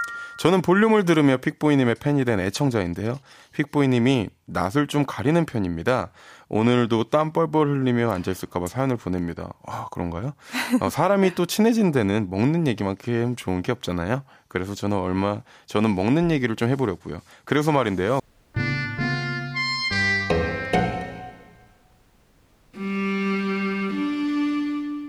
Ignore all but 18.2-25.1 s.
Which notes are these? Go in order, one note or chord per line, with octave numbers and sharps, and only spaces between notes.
A2 C#3 B3 D4
C#3 A#3 B3 F4
C6
G2 G4
E2 C4
A#1 F#5
G3
D4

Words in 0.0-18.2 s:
저는 볼륨을 들으며 픽보이님의 팬이 된 애청자인데요. 픽보이님이 낯을 좀 가리는 편입니다. 오늘도 땀 뻘뻘 흘리며 앉아있을까봐 사연을 보냅니다. 아, 그런가요? 어, 사람이 또 친해진 데는 먹는 얘기만큼 좋은 게 없잖아요. 그래서 저는 얼마, 저는 먹는 얘기를 좀 해보려고요. 그래서 말인데요.